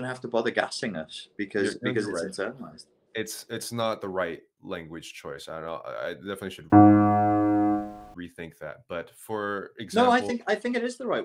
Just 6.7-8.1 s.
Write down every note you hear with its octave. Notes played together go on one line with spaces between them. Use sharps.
G#2